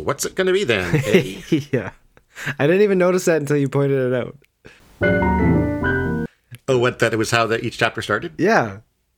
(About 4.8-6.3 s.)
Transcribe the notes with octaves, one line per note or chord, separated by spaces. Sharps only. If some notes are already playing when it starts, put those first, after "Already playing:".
A1 F#3 G#4 D5 F#6 C7
D#1 F#3 A#5
E2 A2 C3 E3 A4 B6
D4
F1 B5 F#6 G6
E3 A#3